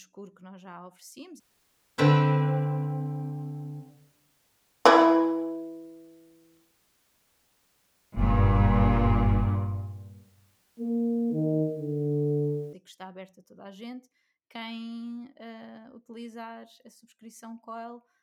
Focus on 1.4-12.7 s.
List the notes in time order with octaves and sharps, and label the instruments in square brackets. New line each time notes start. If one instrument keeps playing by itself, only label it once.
[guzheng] D3 C4 B4 G5
[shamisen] E3 E4
[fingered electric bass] F#1 [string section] G2 A#2
[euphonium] A#3
D#3
D3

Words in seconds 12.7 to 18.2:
e que está aberto a toda a gente, quem utilizar a subscrição Coil